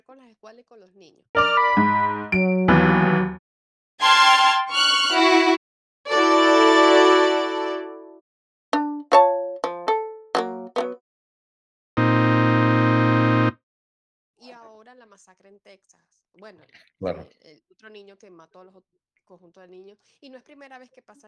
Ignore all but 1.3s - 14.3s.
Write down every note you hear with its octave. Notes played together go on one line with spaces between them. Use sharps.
A#4 D5 D6 F6
B5
G#2
F#3 D7
D#2 E3 B3
G5 A5 C6 F6 G#6
C#6 F6 F#6
E4 F#4
E4 F#4 A4 D5
D4
F4 C#5 A5
F3
A4
F#3 G#3 A#3
F#3 A3 B3
A#2 C4 D#4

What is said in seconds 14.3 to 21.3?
Y ahora la masacre en Texas. Bueno, el, otro niño que mató a los conjunto de niños. Y no es primera vez que pasa